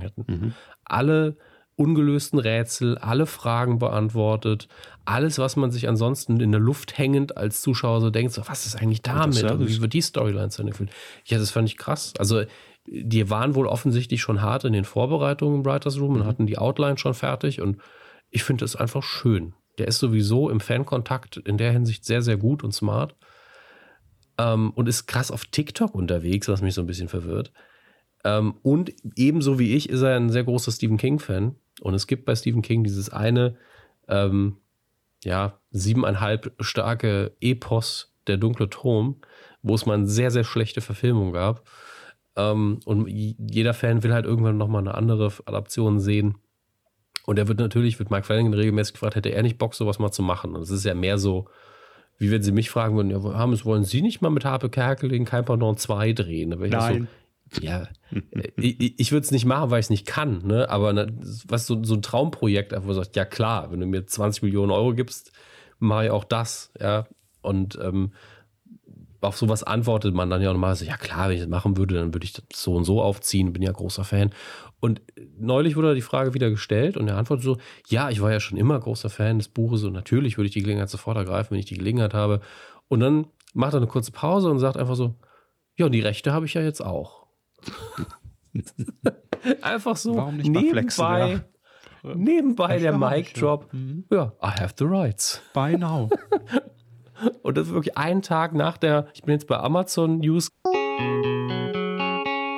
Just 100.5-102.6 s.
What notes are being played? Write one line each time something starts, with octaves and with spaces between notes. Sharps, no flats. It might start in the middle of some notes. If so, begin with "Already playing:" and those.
F#4
C#4 G#4
B2
B2
F#3
F#3
C#4
C#4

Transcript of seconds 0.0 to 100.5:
hätten. Mhm. Alle ungelösten Rätsel, alle Fragen beantwortet, alles, was man sich ansonsten in der Luft hängend als Zuschauer so denkt, so, was ist eigentlich damit? Und wie wird die Storyline zu entwickeln? Ja, das fand ich krass. Also, die waren wohl offensichtlich schon hart in den Vorbereitungen im Writers Room und mhm. hatten die Outline schon fertig und ich finde es einfach schön. Der ist sowieso im Fankontakt in der Hinsicht sehr, sehr gut und smart. Ähm, und ist krass auf TikTok unterwegs, was mich so ein bisschen verwirrt. Ähm, und ebenso wie ich ist er ein sehr großer Stephen King-Fan. Und es gibt bei Stephen King dieses eine, ähm, ja, siebeneinhalb starke Epos, der dunkle Turm, wo es mal eine sehr, sehr schlechte Verfilmung gab. Ähm, und jeder Fan will halt irgendwann nochmal eine andere Adaption sehen. Und er wird natürlich, wird Mark Flanagan regelmäßig gefragt, hätte er nicht Bock, sowas mal zu machen. Und es ist ja mehr so, wie wenn sie mich fragen würden, ja, Hammes, wollen Sie nicht mal mit Harpe Kerkel den Kein Pardon 2 drehen? Nein. So, ja, ich, ich würde es nicht machen, weil ich es nicht kann, ne? Aber ne, was so, so ein Traumprojekt, wo man sagt, ja klar, wenn du mir 20 Millionen Euro gibst, mache ich auch das, ja. Und ähm, auf sowas antwortet man dann ja nochmal so, ja klar, wenn ich das machen würde, dann würde ich das so und so aufziehen, bin ja großer Fan. Und neulich wurde die Frage wieder gestellt und er antwortet so, ja, ich war ja schon immer großer Fan des Buches und natürlich würde ich die Gelegenheit sofort ergreifen, wenn ich die Gelegenheit habe. Und dann macht er eine kurze Pause und sagt einfach so, ja, und die Rechte habe ich ja jetzt auch. einfach so Warum nicht nebenbei, ja. nebenbei der Mic Drop. Mhm. Ja, I have the rights. By now. Und das ist wirklich ein Tag nach der, ich bin jetzt bei Amazon News,